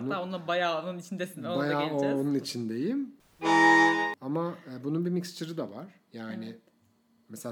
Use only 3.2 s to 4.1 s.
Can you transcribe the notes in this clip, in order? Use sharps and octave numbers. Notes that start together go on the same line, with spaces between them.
E3 G#3 A#5